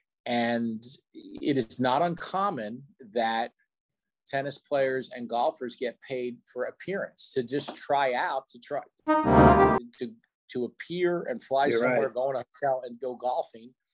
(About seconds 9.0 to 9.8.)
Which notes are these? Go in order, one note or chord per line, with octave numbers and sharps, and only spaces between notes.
D#4
D2 C3 G3 A#3
D#4
F4
G4